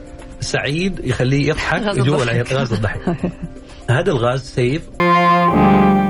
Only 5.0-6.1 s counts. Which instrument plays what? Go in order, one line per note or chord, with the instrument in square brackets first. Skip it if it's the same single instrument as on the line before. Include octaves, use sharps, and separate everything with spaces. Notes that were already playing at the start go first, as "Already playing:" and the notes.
Already playing: [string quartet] F3 F4
D2 D3 F3 G3 G#3 G4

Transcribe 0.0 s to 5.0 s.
سعيد يخليه يضحك جوا غاز الضحك. هذا الغاز سيف